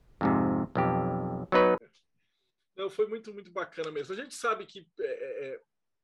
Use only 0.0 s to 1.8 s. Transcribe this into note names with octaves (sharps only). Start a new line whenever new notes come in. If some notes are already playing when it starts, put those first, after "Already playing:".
F2 G#2 C3
B1 F2 G4
F#3 B3 D#4 B4 C#5